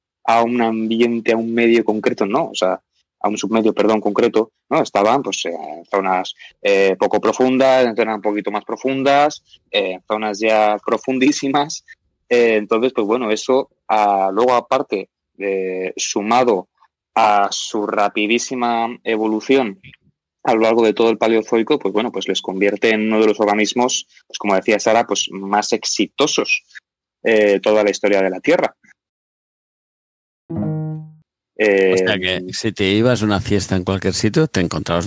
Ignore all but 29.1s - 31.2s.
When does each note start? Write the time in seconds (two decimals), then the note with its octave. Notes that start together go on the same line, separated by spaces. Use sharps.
30.50 E3
30.56 G#2
30.62 D#3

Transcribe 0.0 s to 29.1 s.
a un ambiente, a un medio concreto, no, o sea, a un submedio, perdón, concreto, ¿no? Estaban pues eh, en zonas eh, poco profundas, en zonas un poquito más profundas, eh, en zonas ya profundísimas. Eh, entonces, pues bueno, eso ah, luego aparte, sumado a su rapidísima evolución a lo largo de todo el paleozoico, pues bueno, pues les convierte en uno de los organismos, pues como decía Sara, pues más exitosos eh, toda la historia de la Tierra.